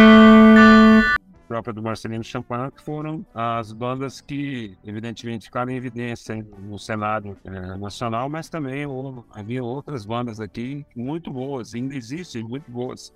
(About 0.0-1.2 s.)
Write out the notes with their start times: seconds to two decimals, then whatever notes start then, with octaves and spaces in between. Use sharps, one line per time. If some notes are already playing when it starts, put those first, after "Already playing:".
Already playing: A3 D6 F#6 B6 G7
0.56 D6 F#6 A6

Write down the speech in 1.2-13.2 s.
própria do Marcelino Champagne, que foram as bandas que, evidentemente, ficaram em evidência no cenário é, nacional, mas também ou, havia outras bandas aqui muito boas, ainda existem muito boas